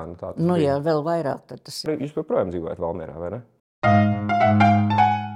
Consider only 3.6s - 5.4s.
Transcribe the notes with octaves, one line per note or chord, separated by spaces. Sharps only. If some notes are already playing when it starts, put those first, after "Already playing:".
G#2 D#5 F5
G#2
F5
G#2 E5 F#5
F5 G5
A5
F#5 G#5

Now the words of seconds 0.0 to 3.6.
Nu, tā tas Nu, bija. ja vēl vairāk, tas Jūs joprojām dzīvojat Valmjerā, vai ne?